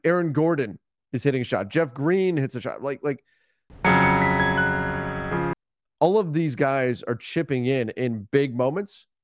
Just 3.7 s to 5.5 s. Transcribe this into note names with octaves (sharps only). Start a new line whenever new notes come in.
F2 C#3 F#3 C#7
C#7
B6
G#6
F#6
C#3 F3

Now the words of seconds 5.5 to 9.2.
all of these guys are chipping in in big moments,